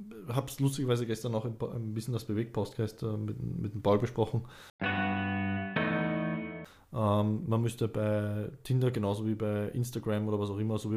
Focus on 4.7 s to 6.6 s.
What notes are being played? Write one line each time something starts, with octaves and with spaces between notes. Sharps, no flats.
G2 B3 F#4
E2 A3 B3 D#4